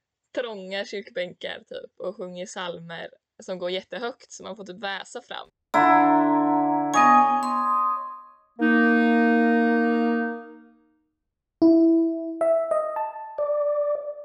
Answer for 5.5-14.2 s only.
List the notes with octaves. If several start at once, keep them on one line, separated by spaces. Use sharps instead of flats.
D3 E4 A#5 C6
B3 C#5 D#5 G#5
C6
A#3 D#4
E4
E5
D#5
A5
D5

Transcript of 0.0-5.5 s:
trånga kyrkbänkar typ och sjunger salmer som går jättehögt så man får typ väsa fram